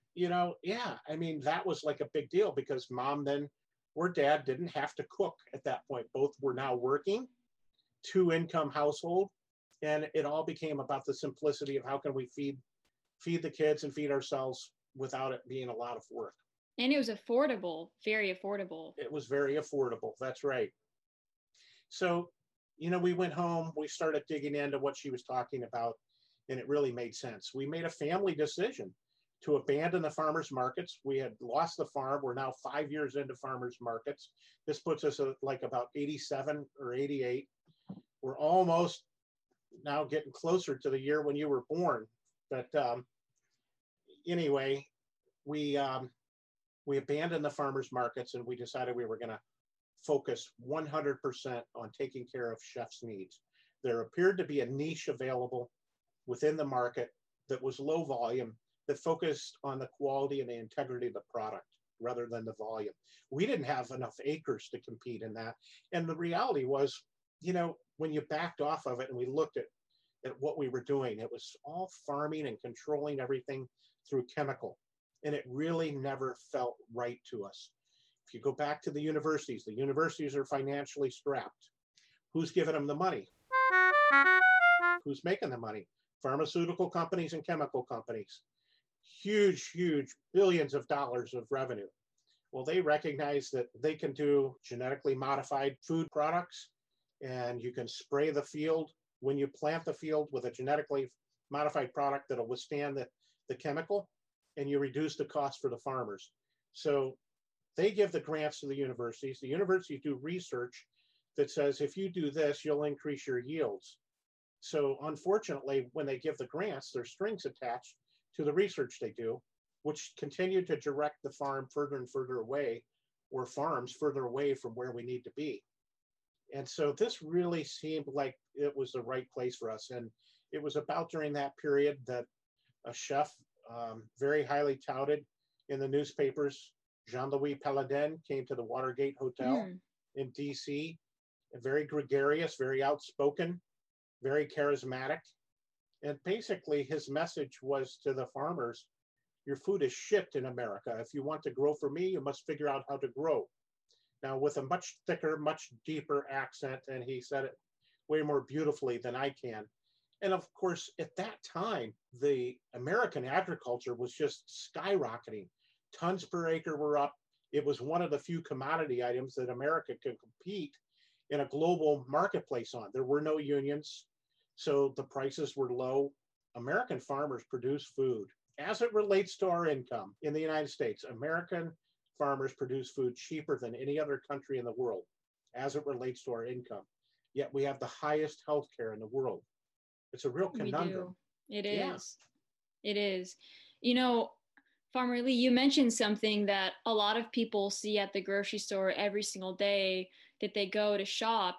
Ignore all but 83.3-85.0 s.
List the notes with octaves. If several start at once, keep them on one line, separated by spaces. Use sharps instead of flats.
C5
F#4
D5
C#4
F#4
F#5
F5
F4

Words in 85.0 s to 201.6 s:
Who's making the money? Pharmaceutical companies and chemical companies huge, huge billions of dollars of revenue. Well, they recognize that they can do genetically modified food products and you can spray the field when you plant the field with a genetically modified product that'll withstand the, the chemical and you reduce the cost for the farmers. So they give the grants to the universities. The universities do research that says if you do this, you'll increase your yields. So unfortunately, when they give the grants, there's strings attached to the research they do, which continue to direct the farm further and further away, or farms further away from where we need to be. And so this really seemed like it was the right place for us. And it was about during that period that a chef, um, very highly touted in the newspapers, Jean Louis Palladin, came to the Watergate Hotel mm. in DC, very gregarious, very outspoken, very charismatic. And basically, his message was to the farmers your food is shipped in America. If you want to grow for me, you must figure out how to grow. Now, with a much thicker, much deeper accent, and he said it way more beautifully than I can. And of course, at that time, the American agriculture was just skyrocketing. Tons per acre were up. It was one of the few commodity items that America could compete in a global marketplace on. There were no unions. So the prices were low. American farmers produce food. As it relates to our income in the United States, American farmers produce food cheaper than any other country in the world as it relates to our income. Yet we have the highest health care in the world. It's a real conundrum. It is. Yeah. It is. You know, Farmer Lee, you mentioned something that a lot of people see at the grocery store every single day that they go to shop.